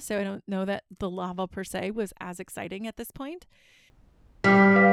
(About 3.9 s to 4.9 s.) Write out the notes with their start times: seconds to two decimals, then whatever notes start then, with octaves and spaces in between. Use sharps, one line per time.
4.44 G3 D6 F6 B6
4.75 B4 F5 B6